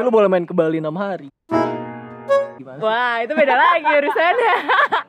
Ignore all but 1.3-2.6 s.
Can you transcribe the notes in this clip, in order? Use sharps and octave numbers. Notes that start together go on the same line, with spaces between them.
B2 A#3 D#4 E4 G#4
C#5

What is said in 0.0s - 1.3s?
lu boleh main ke Bali 6 hari